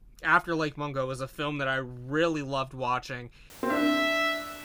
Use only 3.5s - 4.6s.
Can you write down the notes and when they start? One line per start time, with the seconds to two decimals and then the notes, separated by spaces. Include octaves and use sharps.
3.63 C4
3.70 D4 E5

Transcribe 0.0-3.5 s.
after Lake Mungo, was a film that I really loved watching,